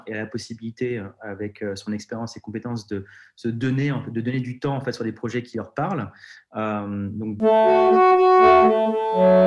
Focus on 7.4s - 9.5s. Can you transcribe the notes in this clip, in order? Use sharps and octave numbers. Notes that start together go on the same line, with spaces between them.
A3
F#4
F#4
F#4
A3
A3
A3
F#3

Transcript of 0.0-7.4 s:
a la possibilité avec son expérience et compétences de se donner de donner du temps en fait sur des projets qui leur parlent, donc